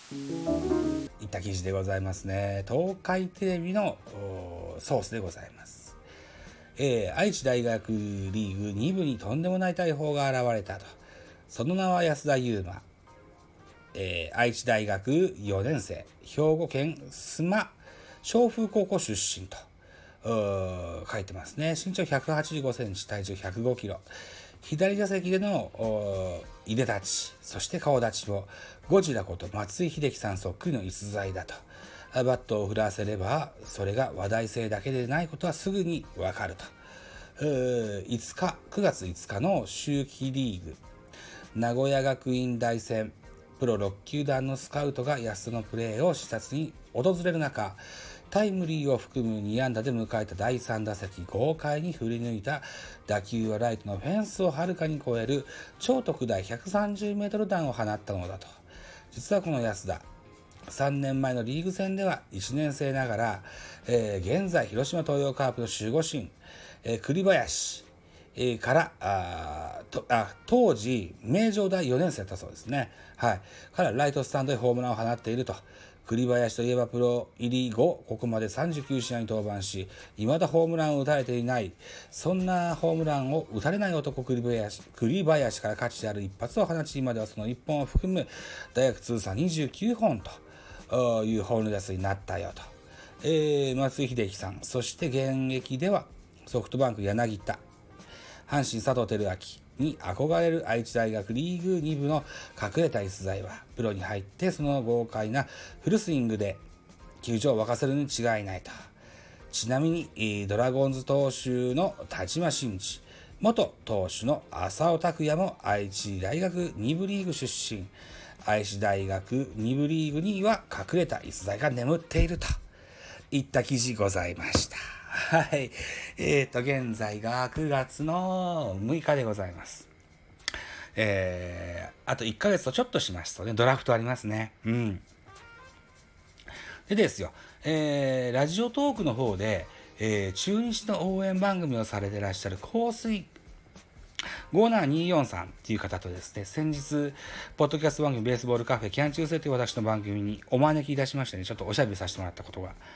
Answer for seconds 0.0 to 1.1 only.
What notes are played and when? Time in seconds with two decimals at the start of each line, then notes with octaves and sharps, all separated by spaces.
0.11 C#3
0.29 E3
0.46 D#2 D4 E4
0.61 D#2 F#4
0.70 D#4 F4
0.82 C#3 D#4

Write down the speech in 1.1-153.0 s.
いった記事でございますね。東海テレビのソースでございます。えー愛知大学リーグ2部にとんでもない大砲が現れたと。その名は安田悠馬。えー愛知大学4年生、兵庫県須磨 松風高校出身と。書いてますね。身長185センチ、体重105キロ。左打席でのいで立ち、そして顔立ちも、ゴジラこと松井秀喜さんそっくりの逸材だと。バットを振らせれば、それが話題性だけでないことはすぐにわかると。う5日、9月5日の秋季リーグ、名古屋学院大戦、プロ6球団のスカウトが安田のプレーを視察に訪れる中、タイムリーを含む2安打で迎えた第3打席、豪快に振り抜いた 打球はライトのフェンスをはるかに超える 超特大130メートル弾を放ったのだと。実はこの安田、3年前のリーグ戦では1年生ながら、えー現在広島東洋カープの守護神、えー栗林、から、あとあ当時、名城大4年生だったそうですね。はい。からライトスタンドへホームランを放っていると。栗林といえばプロ入り後、ここまで39試合に登板し、未だホームランを打たれていない。そんなホームランを打たれない男栗林、栗林から価値である一発を放ち、今ではその1本を含む 大学通算29本 というホームランになったよと。えー松井秀喜さん、そして現役ではソフトバンク柳田、阪神佐藤輝 明に憧れる愛知大学リーグ2部の 隠れた逸材は、プロに入ってその豪快なフルスイングで球場を沸かせるに違いないと。ちなみに、ドラゴンズ投手の田島真司、元投手の浅尾拓也も愛知大学2部リーグ出身。愛知大学2部リーグには隠れた逸材が眠っていると いった記事ございました。はい。えっ、と、現在が9月の6日でございます。えー、あと1ヶ月とちょっとしますとね、ドラフトありますね。うん。でですよ、えー、ラジオトークの方で、えー、中日の応援番組をされてらっしゃる香水 5724さんっていう方とですね、先日、ポッドキャスト番組ベースボールカフェキャン中世という私の番組にお招きいたしましてね、ちょっとおしゃべりさせてもらったことが